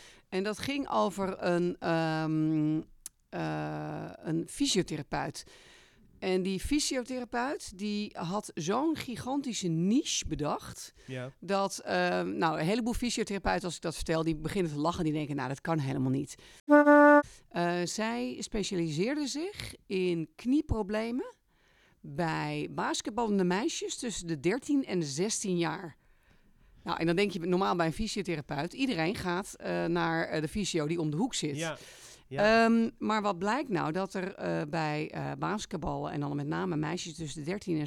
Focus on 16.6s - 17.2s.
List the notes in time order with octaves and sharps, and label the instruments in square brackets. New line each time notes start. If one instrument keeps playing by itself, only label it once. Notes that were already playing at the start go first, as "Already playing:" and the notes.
[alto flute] D4
D4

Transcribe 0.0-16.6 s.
En dat ging over een, ehm, eh, een fysiotherapeut. En die fysiotherapeut die had zo'n gigantische niche bedacht. Ja, Dat, ehm, nou, een heleboel fysiotherapeuten, als ik dat vertel, die beginnen te lachen. Die denken, nou, dat kan helemaal niet.